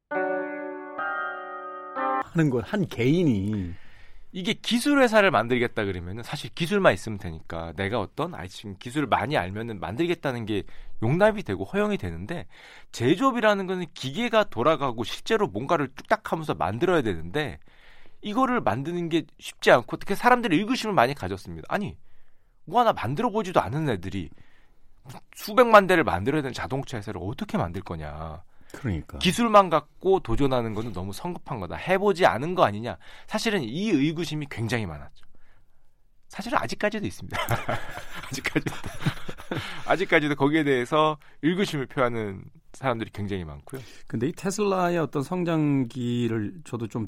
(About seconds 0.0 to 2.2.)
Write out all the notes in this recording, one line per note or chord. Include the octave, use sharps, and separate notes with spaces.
F#3 D4
D#5 F5 G5
C4 D4 G4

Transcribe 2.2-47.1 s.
하는 건한 개인이 이게 기술 회사를 만들겠다 그러면은 사실 기술만 있으면 되니까 내가 어떤 아이 지금 기술을 많이 알면은 만들겠다는 게 용납이 되고 허용이 되는데 제조업이라는 거는 기계가 돌아가고 실제로 뭔가를 뚝딱 하면서 만들어야 되는데 이거를 만드는 게 쉽지 않고 어떻게 사람들이 의구심을 많이 가졌습니다. 아니 뭐 하나 만들어 보지도 않은 애들이 수백만 대를 만들어야 되는 자동차 회사를 어떻게 만들 거냐. 그러니까 기술만 갖고 도전하는 거는 너무 성급한 거다. 해보지 않은 거 아니냐. 사실은 이 의구심이 굉장히 많았죠. 사실은 아직까지도 있습니다. 아직까지도 아직까지도 거기에 대해서 의구심을 표하는 사람들이 굉장히 많고요. 근데 이 테슬라의 어떤 성장기를 저도 좀